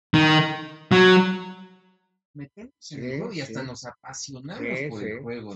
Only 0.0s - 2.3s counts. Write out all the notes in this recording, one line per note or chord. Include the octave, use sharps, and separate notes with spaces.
D#3
F#3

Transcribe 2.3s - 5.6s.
metemos en el juego y hasta sí. nos apasionamos por el juego,